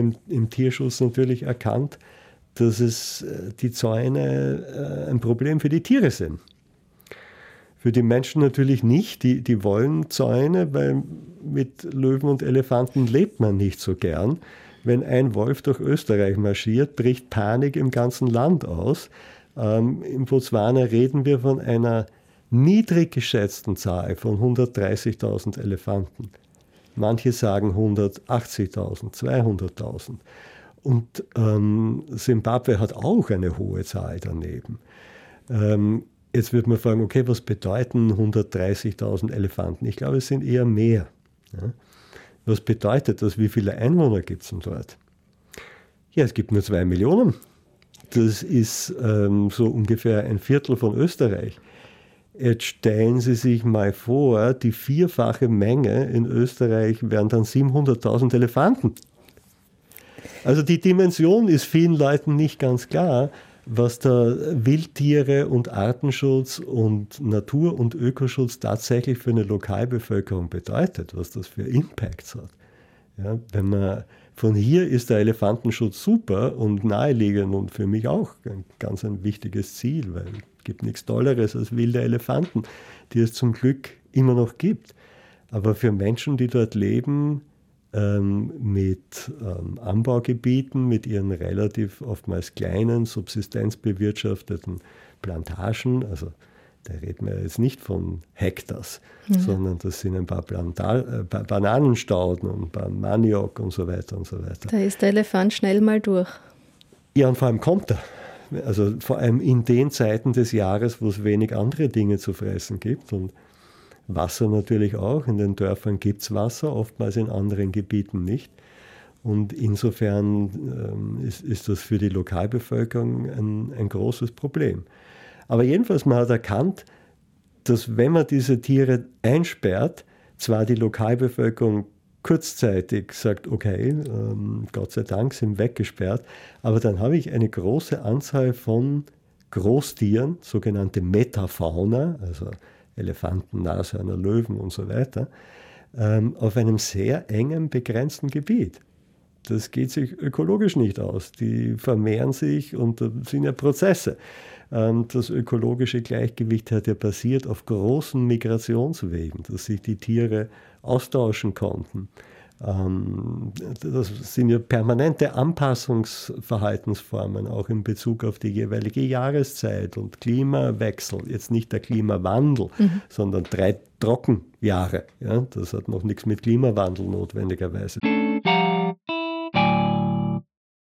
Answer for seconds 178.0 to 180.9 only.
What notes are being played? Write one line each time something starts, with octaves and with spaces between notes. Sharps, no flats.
A3 C#4 D4 A4
F3 G3 G4 F5 F#5 A#5
E4
D2 A2 F#3 D5 G5 G#5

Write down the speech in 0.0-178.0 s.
im, im Tierschutz natürlich erkannt, dass es äh, die Zäune äh, ein Problem für die Tiere sind. Für die Menschen natürlich nicht. Die, die wollen Zäune, weil mit Löwen und Elefanten lebt man nicht so gern. Wenn ein Wolf durch Österreich marschiert, bricht Panik im ganzen Land aus. Ähm, In Botswana reden wir von einer niedrig geschätzten Zahl von 130.000 Elefanten. Manche sagen 180.000, 200.000. Und ähm, Zimbabwe hat auch eine hohe Zahl daneben. Ähm, jetzt wird man fragen, okay, was bedeuten 130.000 Elefanten? Ich glaube, es sind eher mehr. Ja? Was bedeutet das? Wie viele Einwohner gibt es denn dort? Ja, es gibt nur zwei Millionen. Das ist ähm, so ungefähr ein Viertel von Österreich. Jetzt stellen Sie sich mal vor, die vierfache Menge in Österreich wären dann 700.000 Elefanten. Also die Dimension ist vielen Leuten nicht ganz klar, was da Wildtiere und Artenschutz und Natur- und Ökoschutz tatsächlich für eine Lokalbevölkerung bedeutet, was das für Impacts hat. Ja, wenn man von hier ist der Elefantenschutz super und naheliegend und für mich auch ein ganz ein wichtiges Ziel, weil es gibt nichts Tolleres als wilde Elefanten, die es zum Glück immer noch gibt. Aber für Menschen, die dort leben, ähm, mit ähm, Anbaugebieten, mit ihren relativ oftmals kleinen, subsistenzbewirtschafteten Plantagen, also da reden wir jetzt nicht von Hektars, ja. sondern das sind ein paar Planta äh, Bananenstauden und ein paar Maniok und so weiter und so weiter. Da ist der Elefant schnell mal durch. Ja, und vor allem kommt er. Also vor allem in den Zeiten des Jahres, wo es wenig andere Dinge zu fressen gibt. Und Wasser natürlich auch. In den Dörfern gibt es Wasser, oftmals in anderen Gebieten nicht. Und insofern ähm, ist, ist, das für die Lokalbevölkerung ein, ein großes Problem. Aber jedenfalls, man hat erkannt, dass wenn man diese Tiere einsperrt, zwar die Lokalbevölkerung kurzzeitig sagt, okay, ähm, Gott sei Dank sind weggesperrt, aber dann habe ich eine große Anzahl von Großtieren, sogenannte Metafauna, also Elefanten, Nashörner, Löwen und so weiter, ähm, auf einem sehr engen, begrenzten Gebiet. Das geht sich ökologisch nicht aus. Die vermehren sich und da sind ja Prozesse. Ähm, das ökologische Gleichgewicht hat ja basiert auf großen Migrationswegen, dass sich die Tiere austauschen konnten. Ähm, das sind ja permanente Anpassungsverhaltensformen, auch in Bezug auf die jeweilige Jahreszeit und Klimawechsel. Jetzt nicht der Klimawandel, mhm. sondern drei Trockenjahre. Ja, das hat noch nichts mit Klimawandel notwendigerweise